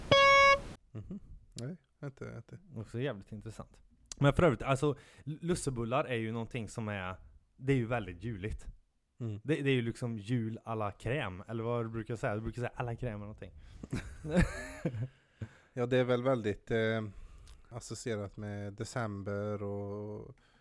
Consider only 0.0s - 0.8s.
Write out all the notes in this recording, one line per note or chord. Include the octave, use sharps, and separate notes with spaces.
C#5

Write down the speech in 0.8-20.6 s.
Mhm. Nej, inte, inte. Också jävligt intressant. Men för övrigt, alltså lussebullar är ju någonting som är, det är ju väldigt juligt. Mm. Det, det är ju liksom jul alla kräm, eller vad du brukar säga? Du brukar säga alla kräm eller någonting. Ja, det är väl väldigt eh, associerat med december och,